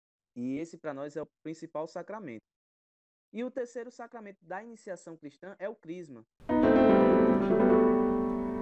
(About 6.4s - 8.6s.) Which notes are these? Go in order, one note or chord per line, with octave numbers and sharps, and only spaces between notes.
B3 D#4
A3 C4
A3 C4
G3 B3
B3
F#3 A3
G3
G3
F#3 A3
G3 B3
F#4 A4